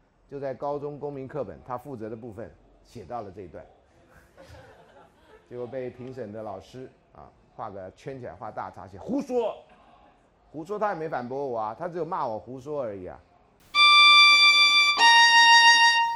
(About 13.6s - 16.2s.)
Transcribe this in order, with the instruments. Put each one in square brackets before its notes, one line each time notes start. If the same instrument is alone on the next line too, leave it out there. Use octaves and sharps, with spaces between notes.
[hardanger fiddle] D6
A#5